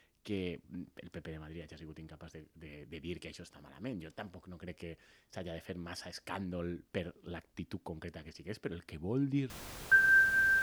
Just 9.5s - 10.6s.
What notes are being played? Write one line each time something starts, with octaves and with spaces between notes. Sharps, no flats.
G6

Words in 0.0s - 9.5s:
que el PP de Madrid hagi sigut incapaç de, de, de dir que això està malament. Jo tampoc no crec que s'hagi de fer massa escàndol per l'actitud concreta que sigués, però el que vol dir